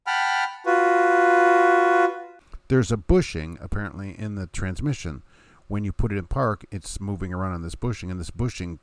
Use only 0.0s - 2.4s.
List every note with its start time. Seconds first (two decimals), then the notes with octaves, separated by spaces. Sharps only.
0.07 F#5 G5 A5 B5 F6
0.66 F4 F#4 B4